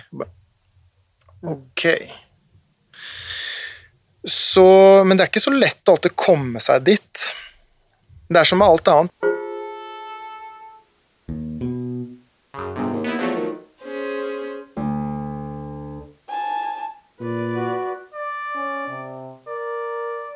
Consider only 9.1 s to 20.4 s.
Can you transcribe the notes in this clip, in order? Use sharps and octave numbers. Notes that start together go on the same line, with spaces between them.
F4 G#4 A4 C5
D#2
B2
F#2 C#3
G1 G#2 C3
D#2
B3 D#4 E4
E2 F3 F#3 A3
D#3
C#4 G#4 C5
D2
G#5 A5
A#2 B4 D5
F#4
D5
C#4
C3
A#4 D5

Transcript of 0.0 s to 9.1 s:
Bare, Ok. Så Men det er ikke så lett å alltid komme seg dit. Det er som med alt annet.